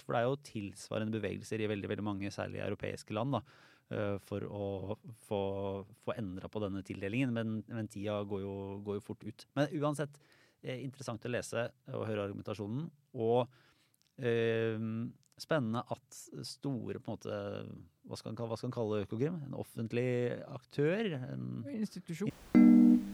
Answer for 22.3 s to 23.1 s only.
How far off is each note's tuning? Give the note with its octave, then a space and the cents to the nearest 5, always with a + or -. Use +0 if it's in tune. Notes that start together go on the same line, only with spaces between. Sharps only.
G3 +25 B3 -40 D#4 -25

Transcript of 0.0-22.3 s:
For det er jo tilsvarende bevegelser i veldig veldig mange, særlig europeiske land, da, uh, for å få, få endra på denne tildelingen. Men, men tida går jo, går jo fort ut. Men uansett, eh, interessant å lese og høre argumentasjonen. Og uh, spennende at store på en måte, hva skal en, hva skal en kalle Økokrim? En offentlig aktør, en Institusjon.